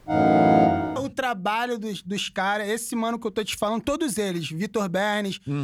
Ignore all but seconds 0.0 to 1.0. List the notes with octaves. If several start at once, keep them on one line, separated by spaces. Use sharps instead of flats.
F#2 A2 E3 D#4 F5 F#5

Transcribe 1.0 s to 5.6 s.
o trabalho dos, dos caras, esse mano que eu tô te falando, todos eles, Vitor Bernes,